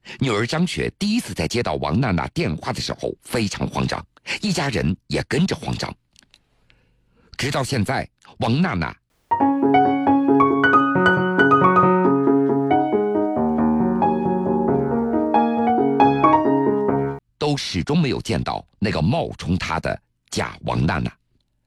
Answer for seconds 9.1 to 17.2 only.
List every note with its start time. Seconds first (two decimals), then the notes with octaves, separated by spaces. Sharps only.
9.31 A#5
9.40 C#4 G#5
9.62 C#3
9.74 F#5
9.85 C#4
10.07 C#4 G#5
10.28 C#3
10.40 C#6
10.50 C#3
10.64 F#6
10.73 C#4 D#6
10.95 F#3
11.06 F#6
11.17 F#3
11.38 C#3 F#6
11.51 D#6
11.61 F#3 C#6
11.76 D#6
11.83 F#3
12.05 C#3
12.27 C#3
12.49 C#3
12.70 D#4 F#5
12.92 G#3
13.15 D#4
13.36 D#2
13.58 D#2
13.80 F#3
14.02 D#2 G#5
14.25 F#3
14.46 D#2
14.68 C#2
14.91 A#3
15.13 D#4
15.34 A#3 G#5
15.57 A#3
15.67 F#5
15.78 C#3
16.00 C#2 G#5
16.23 D#4 C#6
16.33 A#5
16.45 C#3
16.66 G#3
16.88 C#2